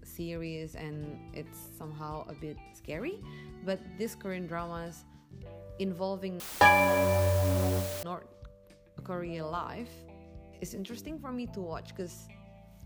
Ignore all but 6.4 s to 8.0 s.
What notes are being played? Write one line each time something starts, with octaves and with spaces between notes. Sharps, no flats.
F#2 D5 G#5 B5 G#6 D7